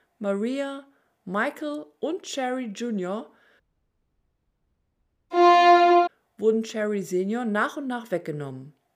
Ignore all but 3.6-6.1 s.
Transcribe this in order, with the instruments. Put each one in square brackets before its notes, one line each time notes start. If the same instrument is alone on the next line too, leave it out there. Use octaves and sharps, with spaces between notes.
[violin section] F4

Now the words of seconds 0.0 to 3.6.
Maria, Michael und Cherry Jr.